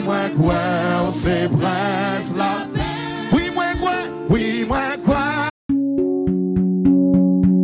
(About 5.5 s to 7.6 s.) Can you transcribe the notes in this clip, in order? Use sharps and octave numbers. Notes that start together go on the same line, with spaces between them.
C#4
F#4
F#3
F#3
C#4
F#3
F#3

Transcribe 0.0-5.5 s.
moi quoi, c'est prince la Oui, moi quoi, oui, moi quoi,